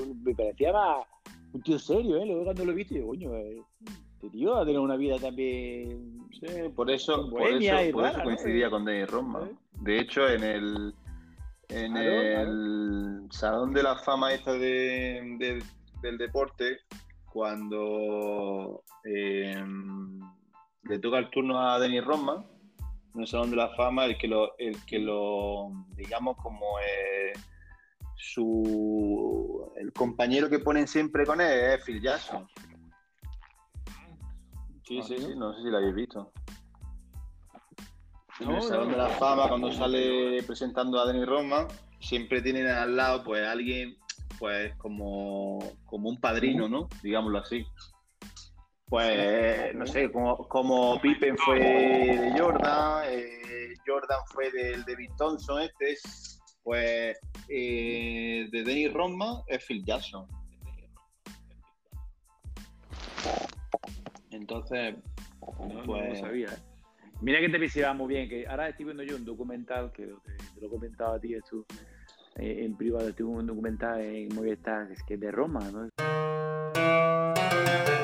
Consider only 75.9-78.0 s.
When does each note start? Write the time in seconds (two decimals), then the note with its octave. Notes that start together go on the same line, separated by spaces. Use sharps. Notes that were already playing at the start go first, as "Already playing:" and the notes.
75.99 D#3
76.75 E3
77.36 F#3
77.51 F3
77.66 F3
77.86 D3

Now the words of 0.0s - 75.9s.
me parecía más un tío serio, ¿eh? Luego cuando lo he visto, digo, coño, eh, este tío ha tenido una vida también. Sí, por eso, por eso, coincidía con Denis Roma. De hecho, en el. En el Salón de la Fama esta de, del deporte, cuando eh, le toca el turno a Denis Roma, en el Salón de la Fama, el que lo, el que lo digamos, como su el compañero que ponen siempre con él es Phil Jackson. Sí, sí, sí, no sé si lo habéis visto. En el Salón de la Fama, cuando sale presentando a Denis Roma, siempre tienen al lado pues alguien pues como, como un padrino, ¿no? Digámoslo así. Pues, no sé, como, como Pippen fue de Jordan, eh, Jordan fue del David Thompson, este es, pues, eh, de Dennis Rodman es Phil Jackson. Entonces, pues... sabía, ¿eh? Mira que te visitaba muy bien, que ahora estoy viendo yo un documental que te, lo he comentado a ti esto, en privado, estoy un documental en Movistar que es de Roma, ¿no?